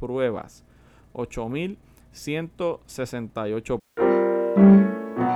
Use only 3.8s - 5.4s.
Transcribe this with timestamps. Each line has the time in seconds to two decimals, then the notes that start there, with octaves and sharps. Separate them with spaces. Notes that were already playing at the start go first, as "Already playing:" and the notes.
3.97 G3 C4 F4 A#4
4.57 G3 A3 C#4 E4
5.16 B2 F#3 B3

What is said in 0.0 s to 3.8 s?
pruebas. 8.168